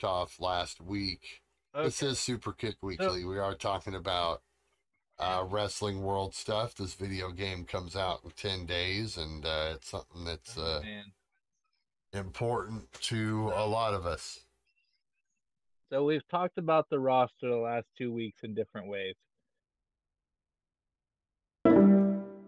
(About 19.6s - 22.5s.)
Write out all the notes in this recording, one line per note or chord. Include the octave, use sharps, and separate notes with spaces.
E4
D4
G3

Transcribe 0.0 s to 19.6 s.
off last week. Okay. This is Super Kick Weekly. we are talking about uh, wrestling world stuff. This video game comes out in 10 days, and uh, it's something that's. Oh, uh, important to a lot of us. So we've talked about the roster the last two weeks in different ways.